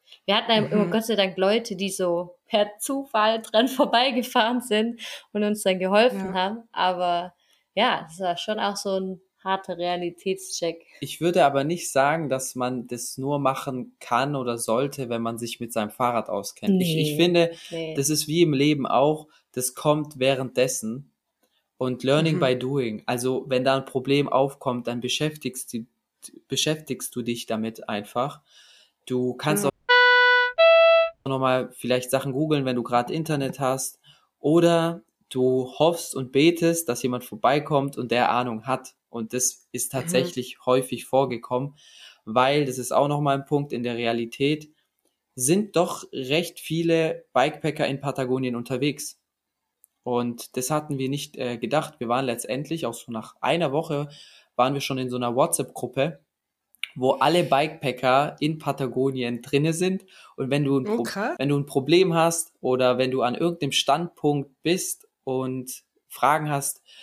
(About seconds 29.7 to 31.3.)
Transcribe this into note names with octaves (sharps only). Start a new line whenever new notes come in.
B4
E5